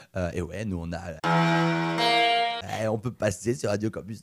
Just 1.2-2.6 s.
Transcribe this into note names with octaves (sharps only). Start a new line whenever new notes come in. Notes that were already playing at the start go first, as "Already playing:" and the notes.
E2
A#3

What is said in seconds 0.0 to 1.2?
Euh, et ouais, nous on a,